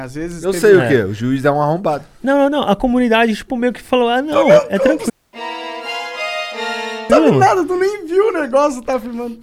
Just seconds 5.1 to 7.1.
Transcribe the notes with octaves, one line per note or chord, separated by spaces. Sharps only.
A#3 B3 E4 A#5
B4 F5 G#5 C6 F6
D#5 F5 D#6
A3 A#3 A5 F6 A#6